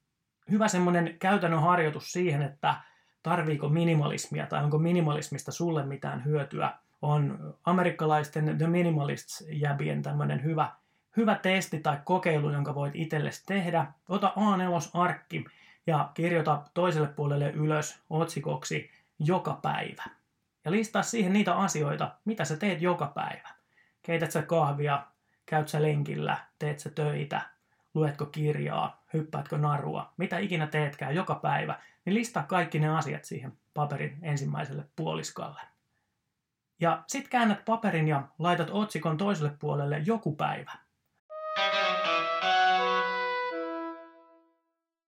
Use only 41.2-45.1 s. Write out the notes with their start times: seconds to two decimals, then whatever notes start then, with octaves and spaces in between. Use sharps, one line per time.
41.33 D#5
41.57 G3
41.73 G3
41.81 F#3
42.05 E3 E5
42.42 F#3 F#5
42.79 B4
43.52 E4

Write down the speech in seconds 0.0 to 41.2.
Hyvä semmoinen käytännön harjoitus siihen, että tarviiko minimalismia tai onko minimalismista sulle mitään hyötyä, on amerikkalaisten The Minimalists-jäbien tämmöinen hyvä, hyvä testi tai kokeilu, jonka voit itsellesi tehdä. Ota A4-arkki ja kirjoita toiselle puolelle ylös otsikoksi joka päivä ja listaa siihen niitä asioita, mitä sä teet joka päivä. Keität sä kahvia, käyt sä lenkillä, teet sä töitä, luetko kirjaa, hyppäätkö narua, mitä ikinä teetkään joka päivä, niin listaa kaikki ne asiat siihen paperin ensimmäiselle puoliskalle. Ja sit käännät paperin ja laitat otsikon toiselle puolelle joku päivä.